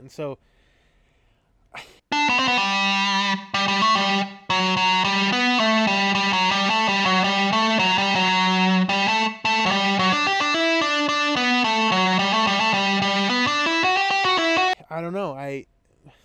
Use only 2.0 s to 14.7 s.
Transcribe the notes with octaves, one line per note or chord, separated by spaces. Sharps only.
D4
B3
C4
B3
G3
G3
G3
A3
G3
F#3
F#3
G3
B3
A3
G3
G3
F#3
G3
A3
G3
F#3
G3
A3
F#3
G3
F#3
G3
A3
A3
F#3
G3
F#3
D4
G4
D4
E4
D4
D4
B3
A3
F#3
G3
A3
G3
A3
G3
G3
B3
D4
E4
F#4
G4
G4
F#4
E4
F#4